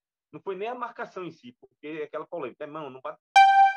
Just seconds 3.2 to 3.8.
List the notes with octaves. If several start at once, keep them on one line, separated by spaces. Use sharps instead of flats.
G5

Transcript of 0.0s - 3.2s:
não foi nem a marcação em si, porque é aquela polêmica, é mão, não bate